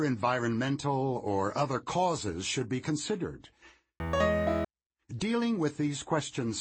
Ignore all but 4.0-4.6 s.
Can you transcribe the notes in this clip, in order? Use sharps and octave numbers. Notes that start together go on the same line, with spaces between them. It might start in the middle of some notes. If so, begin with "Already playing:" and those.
Already playing: E2
C#5
G#3 D#5
E4